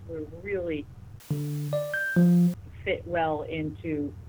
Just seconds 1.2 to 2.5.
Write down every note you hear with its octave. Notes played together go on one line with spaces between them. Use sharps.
D3
D5
G6
F3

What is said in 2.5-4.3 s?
fit well into,